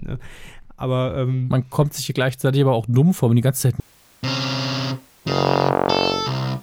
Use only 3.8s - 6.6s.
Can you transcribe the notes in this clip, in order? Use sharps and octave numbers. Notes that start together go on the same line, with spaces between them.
C3 C#4
F#1 C#3
A4
C2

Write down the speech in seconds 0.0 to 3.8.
Ne? Aber ähm, Man kommt sich hier gleichzeitig aber auch dumm vor, wenn die ganze Zeit